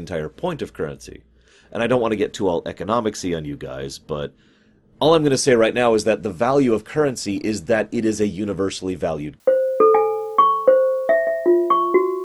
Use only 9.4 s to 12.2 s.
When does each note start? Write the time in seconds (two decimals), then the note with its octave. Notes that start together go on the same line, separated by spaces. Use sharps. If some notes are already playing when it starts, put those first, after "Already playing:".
9.47 C5
9.80 A4
9.94 G#5
10.38 C#6
10.68 C5
11.09 E5
11.27 E5
11.46 F4
11.70 C#6
11.94 F#4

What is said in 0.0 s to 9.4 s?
entire point of currency. And I don't want to get too all economicsy on you guys, but all I'm going to say right now is that the value of currency is that it is a universally valued